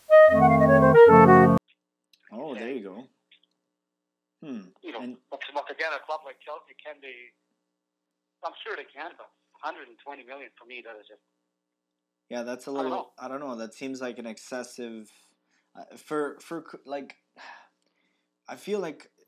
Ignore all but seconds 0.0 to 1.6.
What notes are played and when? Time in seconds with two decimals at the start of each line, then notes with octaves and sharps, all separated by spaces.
0.10 D#5
0.29 F2 D#3 A3 D#5
0.40 F#5
0.49 F5
0.59 D#5
0.68 C#5
0.81 C5
0.95 A#4
1.08 F#2 C#3 F3 A3 A4
1.27 F#4